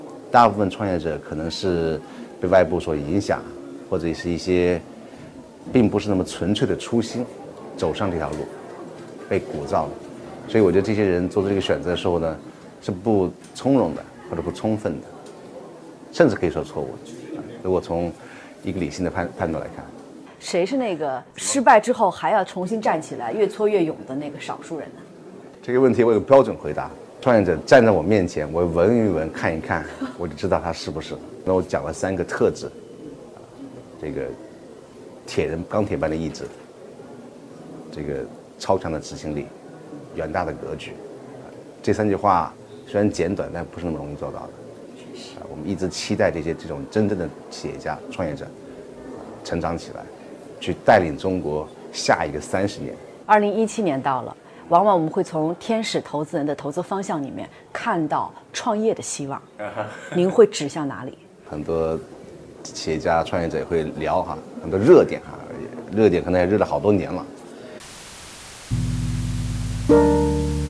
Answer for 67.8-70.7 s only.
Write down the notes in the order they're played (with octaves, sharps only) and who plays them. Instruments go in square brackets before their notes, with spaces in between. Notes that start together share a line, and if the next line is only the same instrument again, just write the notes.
[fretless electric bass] G#1 B2 E3
[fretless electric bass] D2 F#3 [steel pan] D4 A#4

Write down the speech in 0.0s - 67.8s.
大部分创业者可能是被外部所影响，或者是一些并不是那么纯粹的初心，走上这条路。被鼓噪了，所以我觉得这些人做出这个选择的时候呢，是不从容的或者不充分的，甚至可以说错误。如果从一个理性的判判断来看，谁是那个失败之后还要重新站起来、越挫越勇的那个少数人呢？这个问题我有标准回答：创业者站在我面前，我闻一闻、看一看，我就知道他是不是。那我讲了三个特质：这个铁人钢铁般的意志，这个。超强的执行力，远大的格局，这三句话虽然简短，但不是那么容易做到的。啊，我们一直期待这些这种真正的企业家、创业者成长起来，去带领中国下一个三十年。二零一七年到了，往往我们会从天使投资人的投资方向里面看到创业的希望。您会指向哪里？很多企业家、创业者也会聊哈，很多热点哈，热点可能也热了好多年了。